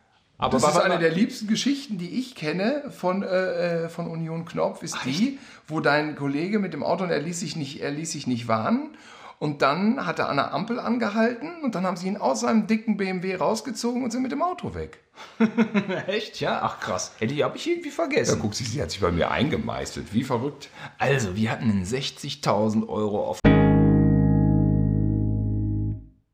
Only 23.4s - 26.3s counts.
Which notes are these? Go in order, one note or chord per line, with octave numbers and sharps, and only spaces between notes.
G#1 D#3 G#3 C#4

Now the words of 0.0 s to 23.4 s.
Aber Das ist eine der liebsten Geschichten, die ich kenne von, äh, äh, von Union Knopf, ist die, wo dein Kollege mit dem Auto, und er ließ sich nicht, er ließ sich nicht warnen. Und dann hat er an der Ampel angehalten und dann haben sie ihn aus seinem dicken BMW rausgezogen und sind mit dem Auto weg. Echt? Ja? Ach krass. Hätte ich, habe ich irgendwie Da vergessen. guck sie, sie hat sich bei mir eingemeißelt. Wie verrückt. Also, wir hatten einen 60.000 Euro auf.